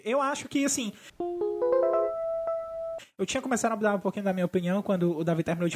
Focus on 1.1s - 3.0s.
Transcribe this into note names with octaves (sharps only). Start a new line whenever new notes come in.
F4
G#4
B4
C5
E5
E5
E5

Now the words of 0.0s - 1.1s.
Eu acho que, assim,